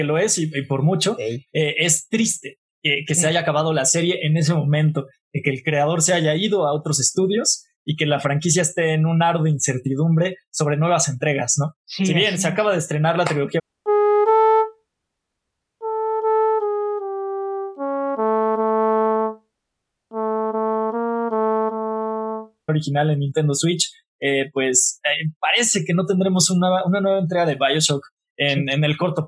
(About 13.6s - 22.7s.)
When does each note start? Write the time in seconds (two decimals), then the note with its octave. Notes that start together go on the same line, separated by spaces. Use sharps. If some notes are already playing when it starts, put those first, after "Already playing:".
13.87 G#4
14.26 A4
15.83 A4
16.22 A4
16.61 G#4
17.01 G4
17.79 C#4
18.18 A3
18.57 A3
20.14 A3
20.53 A3
20.93 A#3
21.31 A3
21.71 A3